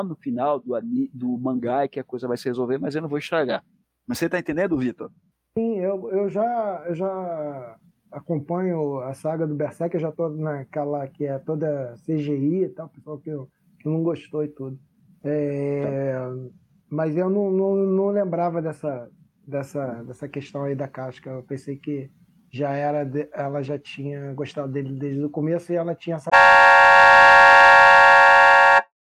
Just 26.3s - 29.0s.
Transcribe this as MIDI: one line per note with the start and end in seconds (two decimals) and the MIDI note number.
26.32 28.78 73
26.32 28.78 77
26.32 28.78 79
26.32 28.78 81
26.32 28.78 82